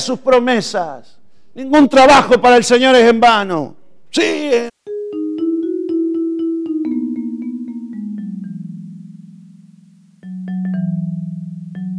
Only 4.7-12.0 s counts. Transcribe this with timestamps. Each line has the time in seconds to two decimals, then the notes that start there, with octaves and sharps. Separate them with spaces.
4.87 G#4
5.13 D#4
5.38 E4
5.63 F#4
5.89 E4
6.15 E4
6.39 E4
6.66 D#4
6.85 B3
6.91 A#3
7.16 A#3
7.42 B3
7.68 A#3
7.93 G#3
8.18 F#3
8.44 E3
10.23 F#3
10.48 F#3
10.65 F#3
10.74 E3
11.75 F#3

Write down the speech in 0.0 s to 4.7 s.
sus promesas. Ningún trabajo para el Señor es en vano. Sí, es